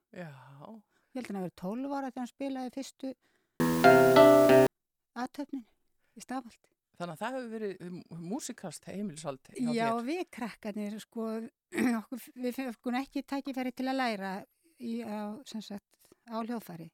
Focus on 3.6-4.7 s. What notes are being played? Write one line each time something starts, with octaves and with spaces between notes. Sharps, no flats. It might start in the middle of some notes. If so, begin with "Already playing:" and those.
Already playing: E2
C3 F5
D4 E5
C3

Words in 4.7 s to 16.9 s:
aðtöfnin í Stafholti. þannig að það hefur verið músikast heimilsald hjá Já, þér. við krakkarnir, sko, okkur, við fengum ekki tækifæri til að læra í, á, sagt, á hljóðfæri.